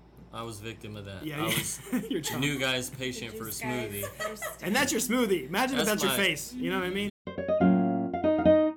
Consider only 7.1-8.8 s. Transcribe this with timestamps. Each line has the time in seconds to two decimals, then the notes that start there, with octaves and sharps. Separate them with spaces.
7.27 C5
7.38 C#5
7.48 D#5
7.60 A2 F#3 A#3 C#4 F4 F5
8.13 F5
8.24 D#4 D#5
8.38 F5
8.45 D#4 D#5